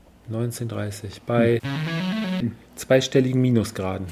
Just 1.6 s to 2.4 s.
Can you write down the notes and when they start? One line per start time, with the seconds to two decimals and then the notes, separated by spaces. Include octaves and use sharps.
1.64 C#3
1.76 D#3
1.86 E3
2.00 F#3
2.12 A3
2.24 F#3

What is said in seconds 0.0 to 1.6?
1930. Bei